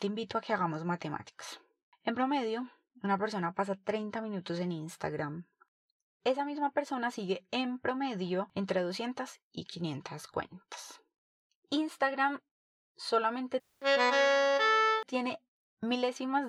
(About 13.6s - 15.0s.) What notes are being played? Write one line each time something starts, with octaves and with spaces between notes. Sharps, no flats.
C#4
B3
C#4
A4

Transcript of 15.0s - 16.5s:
tiene milésimas